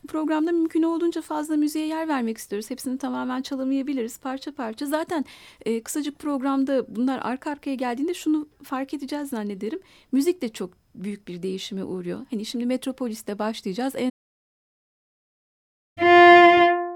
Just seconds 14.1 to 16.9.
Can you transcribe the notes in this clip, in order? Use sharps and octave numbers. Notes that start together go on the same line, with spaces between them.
F4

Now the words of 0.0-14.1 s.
programda mümkün olduğunca fazla müziğe yer vermek istiyoruz. Hepsini tamamen çalamayabiliriz parça parça. Zaten e, kısacık programda bunlar arka arkaya geldiğinde şunu fark edeceğiz zannederim. Müzik de çok büyük bir değişime uğruyor. Hani şimdi Metropolis'te başlayacağız. En